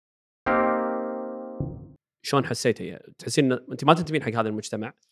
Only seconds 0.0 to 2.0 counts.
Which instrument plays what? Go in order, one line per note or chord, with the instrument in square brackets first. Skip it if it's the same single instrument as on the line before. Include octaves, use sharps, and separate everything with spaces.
[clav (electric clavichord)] A#3 C4 D#4 G4 A#4